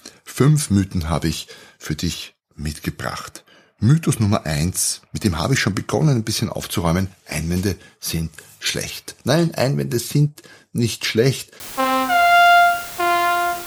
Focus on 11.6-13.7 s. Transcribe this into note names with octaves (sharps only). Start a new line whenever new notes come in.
C4
F5
F4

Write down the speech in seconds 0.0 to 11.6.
Fünf Mythen habe ich für dich mitgebracht. Mythos Nummer eins, mit dem habe ich schon begonnen, ein bisschen aufzuräumen. Einwände sind schlecht. Nein, Einwände sind nicht schlecht.